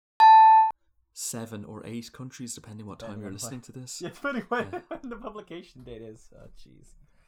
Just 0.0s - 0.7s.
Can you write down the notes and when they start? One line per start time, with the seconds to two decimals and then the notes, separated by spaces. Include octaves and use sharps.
0.20 A5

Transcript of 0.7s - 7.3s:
seven or eight countries, depending what time you're listening to this. Yeah, depending when when the publication date is. Oh, jeez.